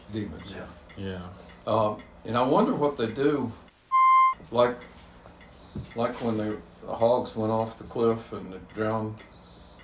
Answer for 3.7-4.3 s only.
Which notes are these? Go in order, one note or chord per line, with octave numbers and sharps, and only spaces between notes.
C6